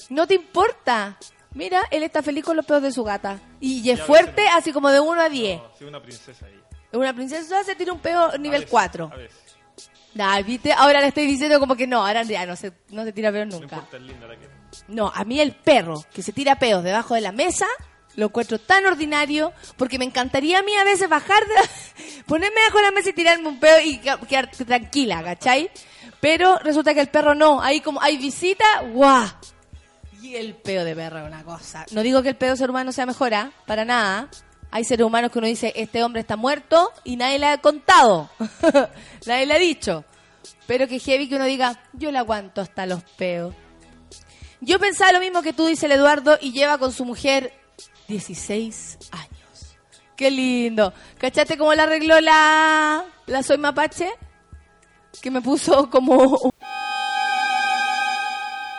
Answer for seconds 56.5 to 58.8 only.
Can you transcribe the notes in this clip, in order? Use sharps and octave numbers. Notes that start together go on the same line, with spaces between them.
G5 G#5 D#6